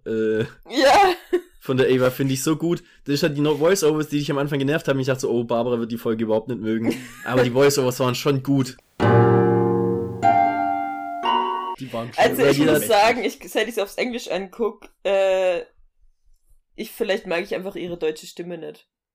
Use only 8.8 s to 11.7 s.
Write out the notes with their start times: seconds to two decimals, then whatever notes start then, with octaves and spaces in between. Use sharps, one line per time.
9.00 F#2 A#2 G4 D5
10.23 D4 F5 G5
11.23 F#4 A#5 B5